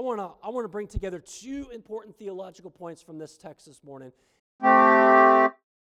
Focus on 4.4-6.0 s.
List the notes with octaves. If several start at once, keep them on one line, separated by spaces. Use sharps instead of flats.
A3 C4 G4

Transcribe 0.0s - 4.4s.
want to I want to bring together two important theological points from this text this morning,